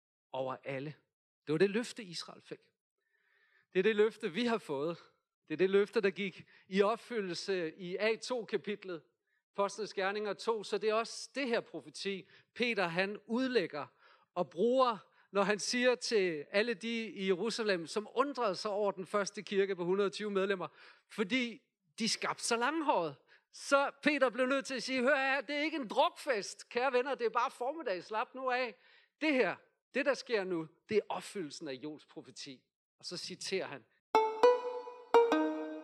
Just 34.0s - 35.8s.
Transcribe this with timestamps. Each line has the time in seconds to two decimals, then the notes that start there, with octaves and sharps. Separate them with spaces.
34.15 A4
34.43 B4
35.14 A#4
35.32 D#4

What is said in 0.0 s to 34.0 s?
over alle. Det var det løfte, Israel fik. Det er det løfte, vi har fået. Det er det løfte, der gik i opfyldelse i A2-kapitlet, Apostlenes Gerninger 2, så det er også det her profeti, Peter han udlægger og bruger, når han siger til alle de i Jerusalem, som undrede sig over den første kirke på 120 medlemmer, fordi de skabte så langhåret. Så Peter blev nødt til at sige, hør her, det er ikke en drukfest, kære venner, det er bare formiddag, slap nu af. Det her, det der sker nu, det er opfyldelsen af Jols profeti. Og så citerer han